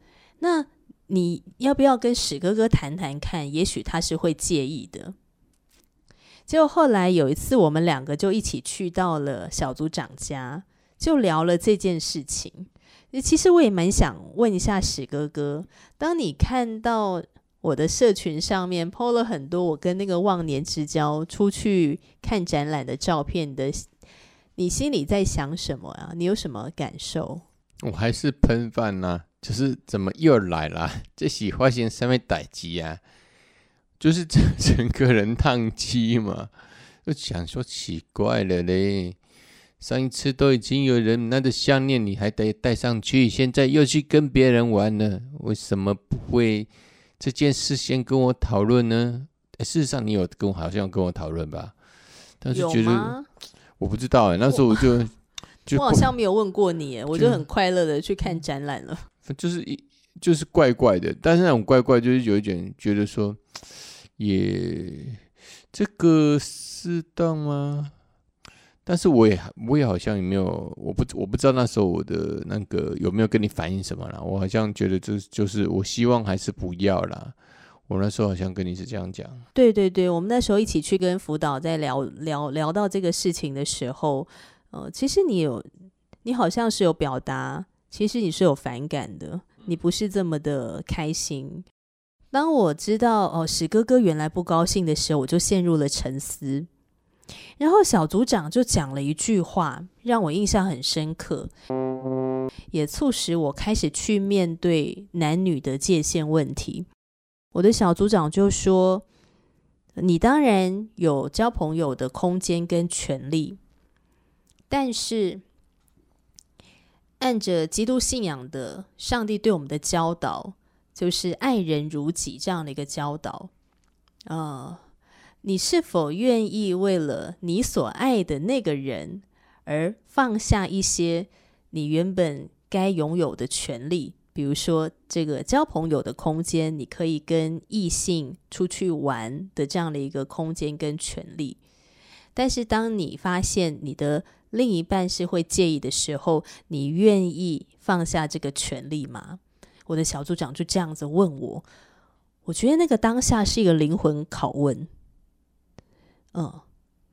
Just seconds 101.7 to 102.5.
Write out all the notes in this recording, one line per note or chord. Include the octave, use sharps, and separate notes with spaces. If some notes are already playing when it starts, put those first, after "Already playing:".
Already playing: C3
C3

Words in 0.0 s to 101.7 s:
：“那。”你要不要跟史哥哥谈谈看？也许他是会介意的。结果后来有一次，我们两个就一起去到了小组长家，就聊了这件事情。其实我也蛮想问一下史哥哥，当你看到 我的社群上面 PO 了很多我跟那个忘年之交出去看展览的照片的，你心里在想什么啊？你有什么感受？我还是喷饭呢。就是怎么又来了？这是发现什么代机啊？就是整整个人宕机嘛？就想说奇怪了嘞。上一次都已经有人拿着项链，你还得戴上去，现在又去跟别人玩了，为什么不会这件事先跟我讨论呢？事实上，你有跟我好像跟我讨论吧？但是觉得我不知道哎，那时候我就就我好像没有问过你，我就很快乐的去看展览了。就是一就是怪怪的，但是那种怪怪就是有一点觉得说，也这个适当吗？但是我也我也好像也没有，我不我不知道那时候我的那个有没有跟你反映什么啦。我好像觉得这就是我希望还是不要啦。我那时候好像跟你是这样讲。对对对，我们那时候一起去跟辅导在聊聊聊到这个事情的时候，呃，其实你有你好像是有表达，其实你是有反感的，你不是这么的开心。当我知道哦史哥哥原来不高兴的时候，我就陷入了沉思。然后小组长就讲了一句话，让我印象很深刻，